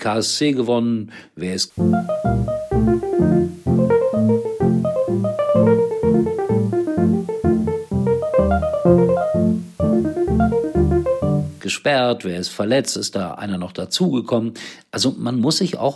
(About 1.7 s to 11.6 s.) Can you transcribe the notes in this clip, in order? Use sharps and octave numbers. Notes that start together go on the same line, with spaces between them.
G2 F3 A3
F5
D#5
C2 A#2 G3 F5
D#5
C2 A#2 A3 G4
F4
G4
F4
F2 D3 F3 A3 D#4
F4
F2 C3 F3 A3 G4
C5
A#4
C5
A2 A3 D#5
A#4
A4
F2 C3 F3 A3 G4
D#5
C5
A2 G3 F4
D#5
D5
D5
A2 F3 A3 C5
A4
A#4
A#4
A4
F2 D3 F3 A3 A#4
F4
A4
G4
A2 G3 A4
F4
D#4
G2 F3 A3 F4
G4
A4
F2 D#3 A3 F4
A4
F2 C3 G3
A#4
D#5
C5
D#2 D#3 G3 D5
F5
D#5
D5
F2 C3 F3 C5
A#4
C5
F5
D#5
G2 F3 A3
F2 D#3 A3 D5
F4
D#4
F4
D2 C3 F3 A3 G4
F5
A#4
D#4
D#2 D3 G3 F4
F4
C5
F2 D3 G3 D5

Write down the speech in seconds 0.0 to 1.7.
KSC gewonnen. Wer ist